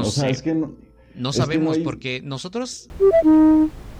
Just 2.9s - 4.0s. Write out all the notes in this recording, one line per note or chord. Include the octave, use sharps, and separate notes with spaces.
G4
E5
D#4